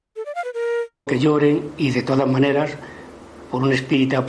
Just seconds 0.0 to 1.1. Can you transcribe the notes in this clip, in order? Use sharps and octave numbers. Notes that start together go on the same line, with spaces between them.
A4
D5
F5
B4
A#4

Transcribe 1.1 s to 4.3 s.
que lloren y de todas maneras, por un espíritu,